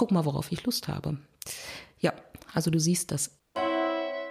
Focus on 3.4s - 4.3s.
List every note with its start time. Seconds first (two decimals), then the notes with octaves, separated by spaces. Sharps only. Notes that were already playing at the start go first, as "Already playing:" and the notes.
3.56 C4 E4 C#5 E5 F#5 C6